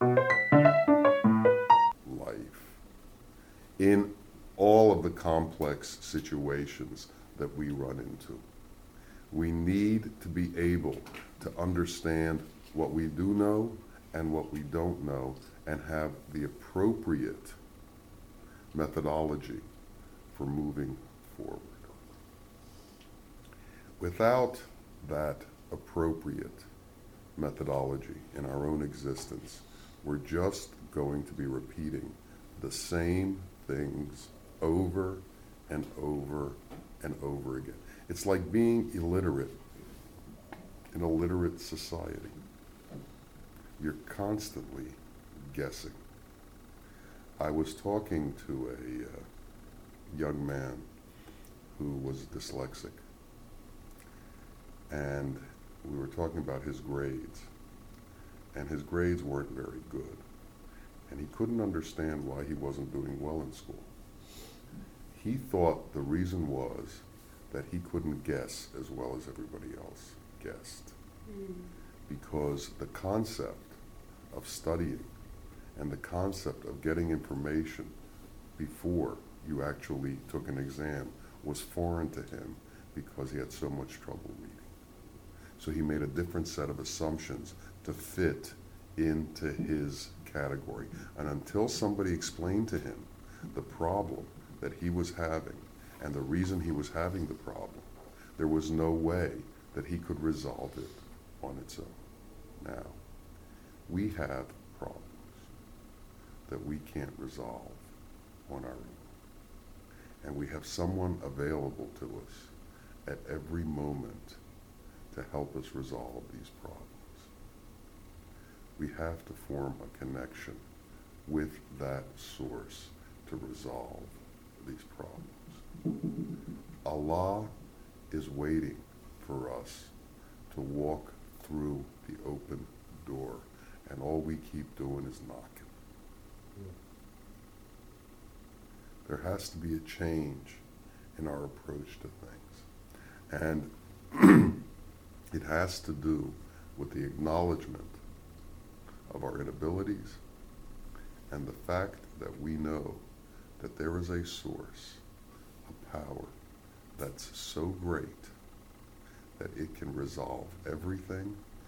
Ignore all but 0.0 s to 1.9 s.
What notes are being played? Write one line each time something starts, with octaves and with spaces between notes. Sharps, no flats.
B2
C5
B6
D3
E5
D4
C#5
A2
B4
A#5